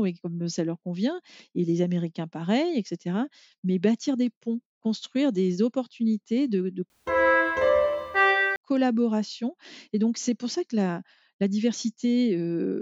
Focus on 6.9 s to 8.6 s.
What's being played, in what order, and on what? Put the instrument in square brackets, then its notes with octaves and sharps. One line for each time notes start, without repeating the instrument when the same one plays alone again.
[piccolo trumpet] E4 [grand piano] C5
[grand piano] C5
D5
[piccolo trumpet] G4